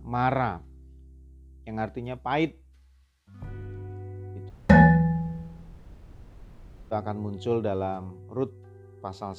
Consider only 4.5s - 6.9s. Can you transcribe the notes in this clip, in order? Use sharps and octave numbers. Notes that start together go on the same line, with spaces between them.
D#2 E3 F#3 B4 G#5 A6